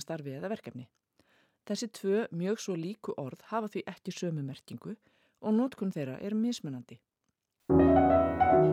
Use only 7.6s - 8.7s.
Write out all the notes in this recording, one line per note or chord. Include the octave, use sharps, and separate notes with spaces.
E2 C#3 F#3
D#5
E5
F#5
E5
F#5
D#3 F#3 E5